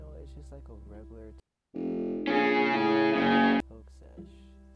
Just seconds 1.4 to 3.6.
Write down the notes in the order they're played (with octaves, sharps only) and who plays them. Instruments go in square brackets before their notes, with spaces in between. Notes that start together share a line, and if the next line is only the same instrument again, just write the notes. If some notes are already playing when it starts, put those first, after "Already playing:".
[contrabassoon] F1
[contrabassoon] A#1 [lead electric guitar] C#4 G#4
[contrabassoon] A2
[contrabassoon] F#1 [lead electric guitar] C#3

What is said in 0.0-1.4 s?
know, it's just like a regular